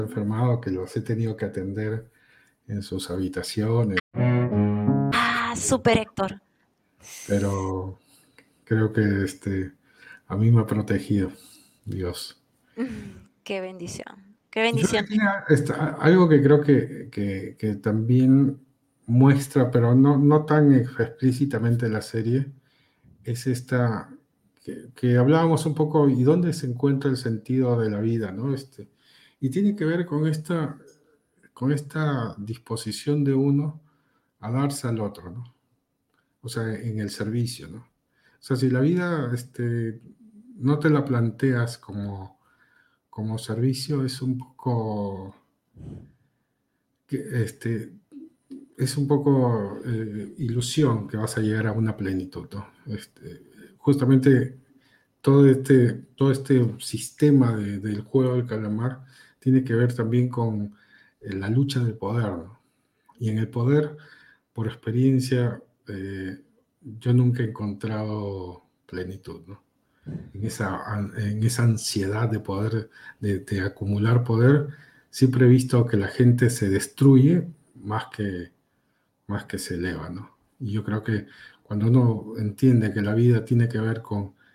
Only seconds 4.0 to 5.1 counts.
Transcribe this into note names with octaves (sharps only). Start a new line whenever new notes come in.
G#1 B2
G#2 G#3
C#3